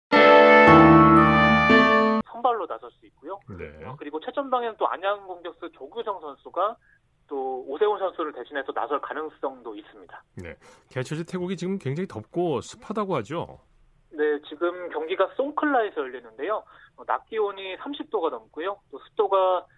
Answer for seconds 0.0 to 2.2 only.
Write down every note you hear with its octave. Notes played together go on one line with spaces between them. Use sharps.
A3 D4 A4 B4 D5
D#2 E4 C#6 E6
D5 D#6
A3